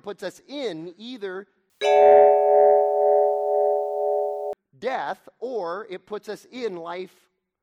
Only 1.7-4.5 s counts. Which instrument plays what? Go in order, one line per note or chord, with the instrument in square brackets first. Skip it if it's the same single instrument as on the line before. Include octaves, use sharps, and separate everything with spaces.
[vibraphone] G#4 C#5 D5 E5 F#5 A5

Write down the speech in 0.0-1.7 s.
It puts us in either